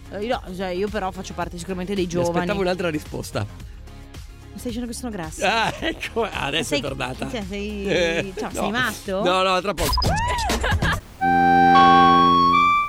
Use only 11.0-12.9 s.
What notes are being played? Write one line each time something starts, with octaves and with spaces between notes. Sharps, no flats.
F2 G5
C#6
D6